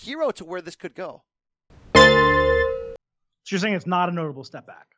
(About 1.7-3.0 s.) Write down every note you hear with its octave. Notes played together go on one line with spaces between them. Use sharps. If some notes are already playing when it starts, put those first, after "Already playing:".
D2 A#4 C5 C6 A6